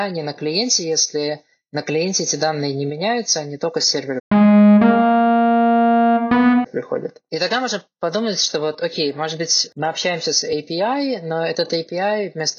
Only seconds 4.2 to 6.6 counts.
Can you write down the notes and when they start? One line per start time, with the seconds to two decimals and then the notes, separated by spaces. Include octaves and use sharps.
4.31 G#3
4.81 A#3
6.31 B3